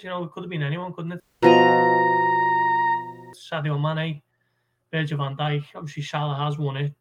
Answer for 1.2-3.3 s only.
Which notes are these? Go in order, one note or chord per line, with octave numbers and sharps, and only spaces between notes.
B2 F3 D#5 A#5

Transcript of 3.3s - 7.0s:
Sadio Mane, Virgil van Dijk. Obviously, Salah has won it.